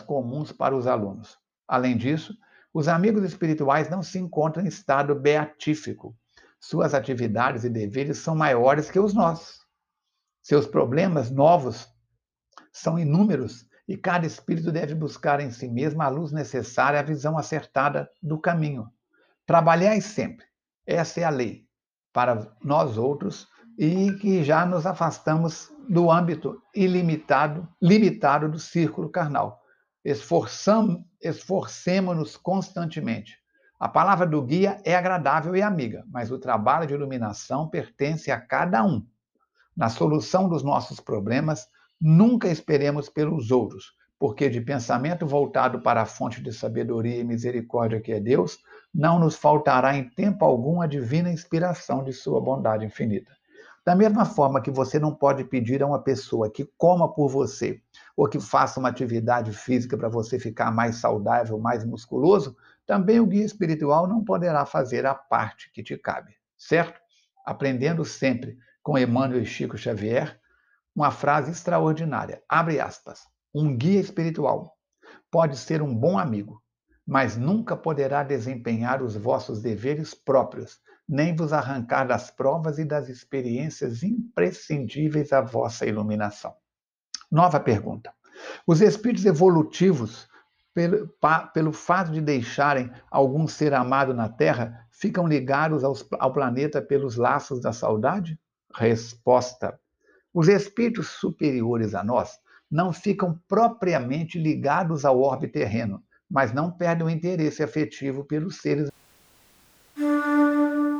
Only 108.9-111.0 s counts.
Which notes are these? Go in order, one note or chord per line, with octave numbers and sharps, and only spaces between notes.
D4